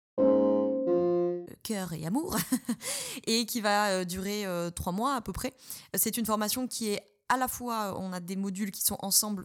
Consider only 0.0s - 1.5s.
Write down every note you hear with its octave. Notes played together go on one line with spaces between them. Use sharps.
G#2 A#3 C#4 C5
F3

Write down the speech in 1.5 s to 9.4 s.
cœur et amour et qui va durer trois mois à peu près. C'est une formation qui est à la fois on a des modules qui sont ensemble